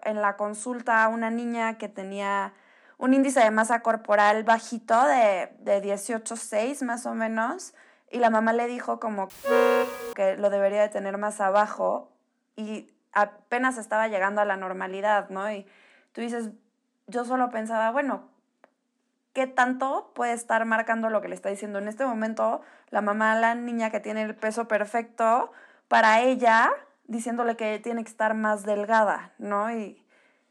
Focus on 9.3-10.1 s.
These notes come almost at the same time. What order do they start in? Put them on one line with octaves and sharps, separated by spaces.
C#5 B3 A#4 C5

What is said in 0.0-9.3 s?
en la consulta una niña que tenía un índice de masa corporal bajito de, de 18,6 más o menos y la mamá le dijo como